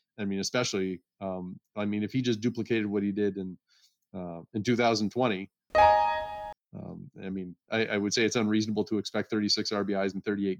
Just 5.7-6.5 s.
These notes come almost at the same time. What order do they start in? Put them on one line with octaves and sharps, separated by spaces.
D#5 G#5 A#5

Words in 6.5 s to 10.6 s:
um, I mean, I, I, would say it's unreasonable to expect 36 RBIs in 38